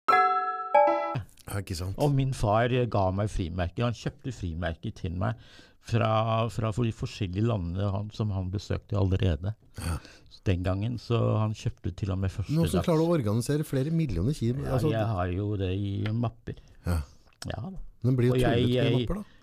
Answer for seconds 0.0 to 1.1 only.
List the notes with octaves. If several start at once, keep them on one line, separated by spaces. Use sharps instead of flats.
G4 A4 F#5 E6 G#6
D5 G#5 A5
E4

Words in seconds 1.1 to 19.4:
Ja. Og min far ga meg frimerker. Han kjøpte frimerker til meg fra, fra de forskjellige landene han, som han besøkte allerede. Ja. Den gangen, så han kjøpte til og med første Nå dags- klarer å organisere flere millioner kilo? Ja, Altså, jeg har jo det i mapper. ja. Ja da. Men blir jo tullete i mapper, da.